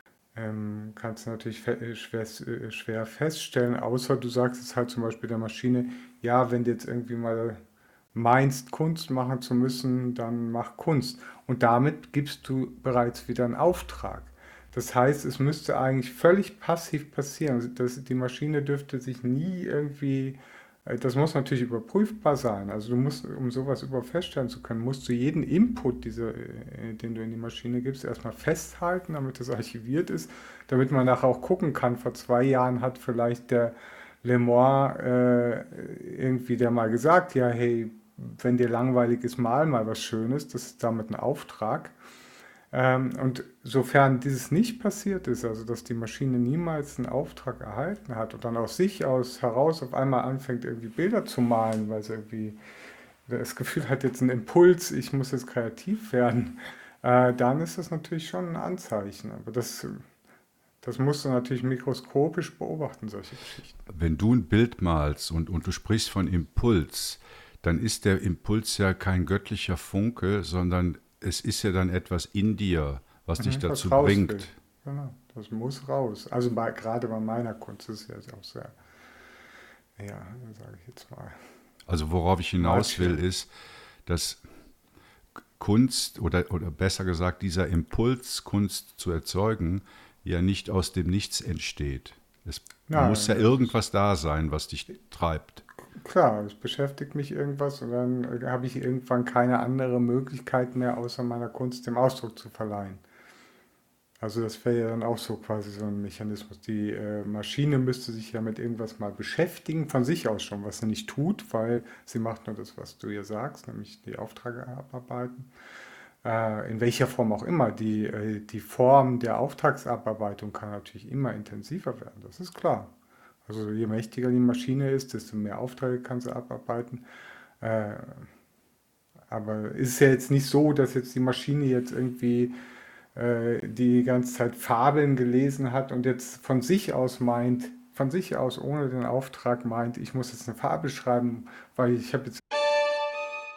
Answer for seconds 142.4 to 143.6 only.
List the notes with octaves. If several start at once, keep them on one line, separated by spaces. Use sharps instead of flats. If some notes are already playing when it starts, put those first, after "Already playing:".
D5 A5
D#6